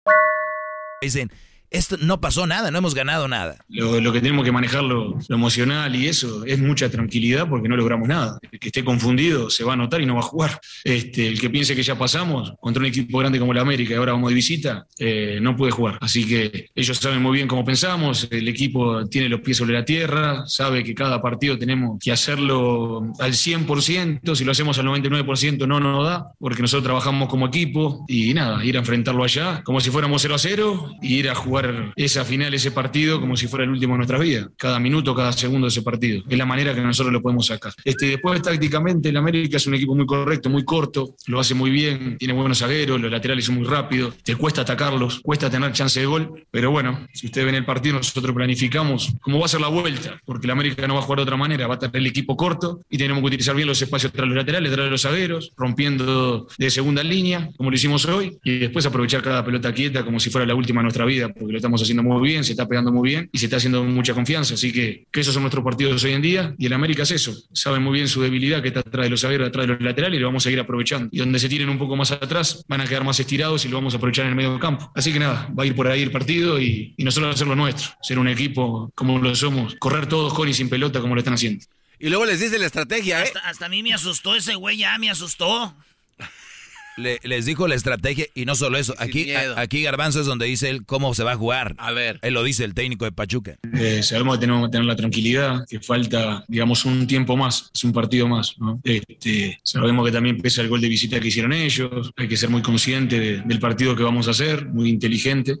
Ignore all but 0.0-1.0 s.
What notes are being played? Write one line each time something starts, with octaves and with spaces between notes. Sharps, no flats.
D#5 C#6 F#6 A6 B6